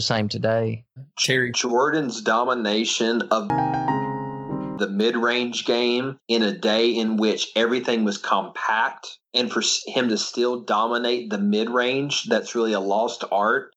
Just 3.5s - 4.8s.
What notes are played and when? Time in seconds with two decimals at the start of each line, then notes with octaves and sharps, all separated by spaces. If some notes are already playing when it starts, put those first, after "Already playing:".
Already playing: C3 D#3 A#3 G#5 A#5
3.58 G5
3.74 G5
3.88 C#3 G#3 C4 A#5
4.48 D#3 G3 C4